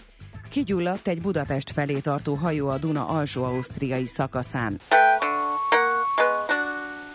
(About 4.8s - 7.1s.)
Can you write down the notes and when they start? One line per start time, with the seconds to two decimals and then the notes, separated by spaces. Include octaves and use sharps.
4.91 A3 B4 G5
5.22 D3 C#6
5.72 A#3 F#5
6.18 G#3 B3
6.49 D4 F#4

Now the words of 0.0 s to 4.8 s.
Kigyulladt egy Budapest felé tartó hajó a Duna alsó-ausztriai szakaszán.